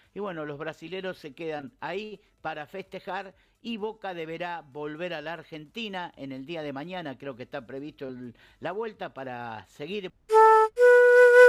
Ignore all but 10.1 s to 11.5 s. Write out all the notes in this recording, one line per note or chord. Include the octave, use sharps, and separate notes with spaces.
A4
B4